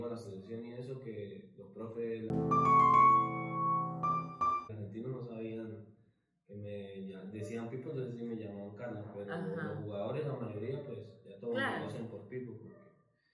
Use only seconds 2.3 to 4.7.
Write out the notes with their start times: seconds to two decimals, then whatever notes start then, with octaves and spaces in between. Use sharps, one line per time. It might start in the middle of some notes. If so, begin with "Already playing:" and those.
Already playing: E2 C3 E3 A3
2.51 D6
2.65 C#6
2.79 C6
2.94 C#6
4.03 D6
4.41 D6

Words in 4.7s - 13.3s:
argentinos no sabían que me decían Pipo, entonces sí me llamaban Carlos, pero los jugadores, la mayoría, pues ya todos me conocen por Pipo, porque